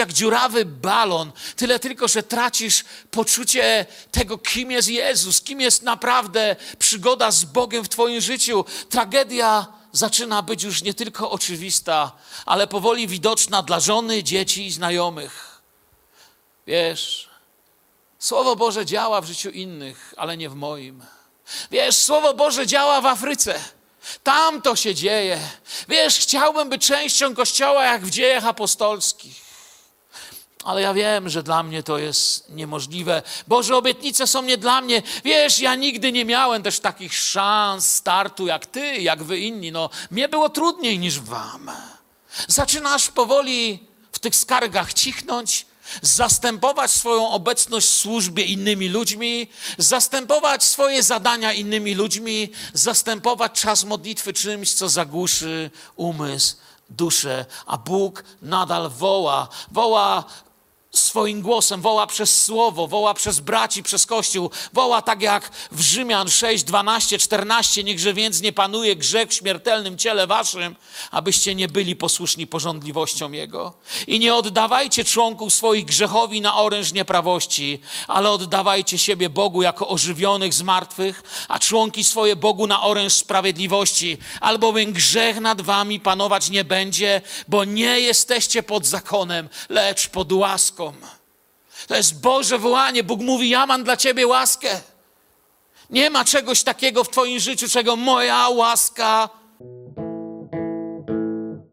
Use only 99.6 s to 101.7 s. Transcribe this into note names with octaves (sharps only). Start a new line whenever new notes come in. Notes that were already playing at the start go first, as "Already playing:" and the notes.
Already playing: B2
A2 E3
A2 E3
A2 E3